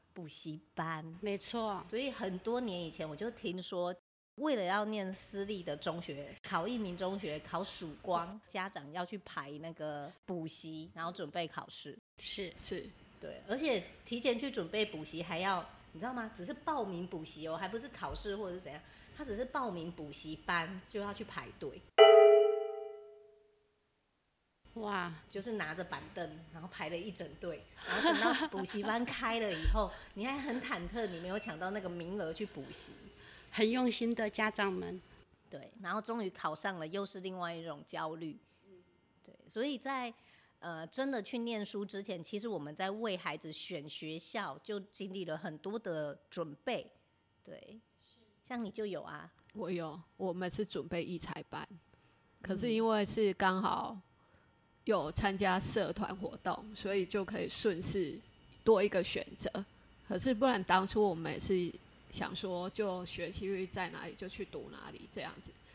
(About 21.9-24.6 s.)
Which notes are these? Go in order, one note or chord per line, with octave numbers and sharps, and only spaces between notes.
G#4 A4 E5 G5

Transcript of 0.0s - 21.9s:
补习班，没错。所以很多年以前我就听说。为了要念私立的中学，考一名中学，考曙光，家长要去排那个补习，然后准备考试。是是，对，而且提前去准备补习还要，你知道吗？只是报名补习哦，还不是考试或者是怎样，他只是报名补习班就要去排队。